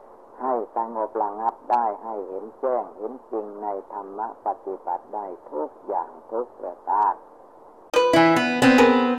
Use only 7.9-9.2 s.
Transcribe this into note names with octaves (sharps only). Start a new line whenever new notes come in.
F3 B4
E3 E4
B3
B3 C4
G#4 A#4 B4